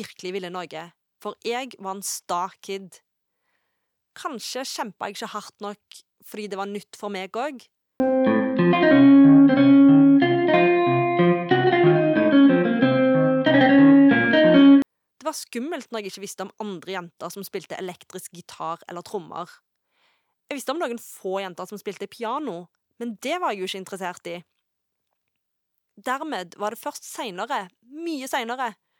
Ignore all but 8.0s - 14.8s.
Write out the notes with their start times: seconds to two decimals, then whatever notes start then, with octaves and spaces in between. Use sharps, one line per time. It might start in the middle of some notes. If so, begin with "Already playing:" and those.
Already playing: C4
8.27 A2
8.59 F3
8.73 F4
8.83 D#4
8.91 C3 C#4
9.24 D#3
9.49 C4
9.57 C3 C#4
9.88 D#3
10.21 C3 F4
10.48 D#4
10.53 F3 F4
10.87 C3
11.19 F3
11.51 C3 F#4
11.67 F#4
11.72 F4
11.83 D#3 F4
11.95 D#4
12.16 A2 D#4
12.32 C#4
12.49 F3 C4
12.65 A#3
12.82 C3 C4
13.14 D#3
13.46 C3 D#4
13.54 C#4
13.61 C4
13.69 C#4
13.78 D#3
14.11 A#2 A#3
14.33 D#4
14.44 F3
14.54 C#4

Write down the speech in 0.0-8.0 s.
virkelig ville noe, for jeg var en sta kid. Kanskje kjempa jeg ikke hardt nok fordi det var nytt for meg òg.